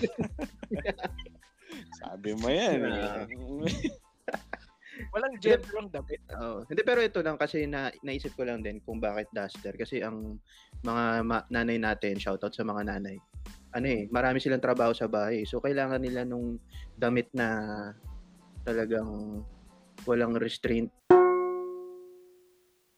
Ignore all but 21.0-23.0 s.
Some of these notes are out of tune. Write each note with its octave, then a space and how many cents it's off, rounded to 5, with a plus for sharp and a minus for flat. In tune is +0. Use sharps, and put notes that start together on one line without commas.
F#4 -40